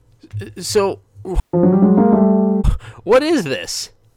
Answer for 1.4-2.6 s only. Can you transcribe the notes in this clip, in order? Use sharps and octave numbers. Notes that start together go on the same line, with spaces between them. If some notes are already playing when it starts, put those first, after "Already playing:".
F3
F#3
G3
F#3 G#3
G#3 A#3
G3 A3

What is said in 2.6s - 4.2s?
what is this?